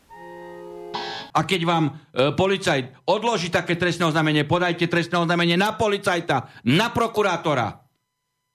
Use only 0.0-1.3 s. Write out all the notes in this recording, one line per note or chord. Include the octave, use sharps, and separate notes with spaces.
F3 G#4 A#5
A3 C#4 G5 G#5 A#5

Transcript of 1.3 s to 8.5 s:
A keď vám e, policajt odloží také trestné oznámenie, podajte trestné oznámenie na policajta, na prokurátora.